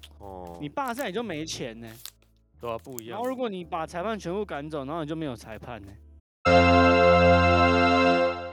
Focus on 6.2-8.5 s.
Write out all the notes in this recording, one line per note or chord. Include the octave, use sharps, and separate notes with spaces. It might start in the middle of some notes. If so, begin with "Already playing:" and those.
F2 C5 F5 E6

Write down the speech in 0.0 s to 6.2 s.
哦，你罢赛你就没钱呢、对啊，不一样然后。如果你把裁判全部赶走，然后你就没有裁判呢、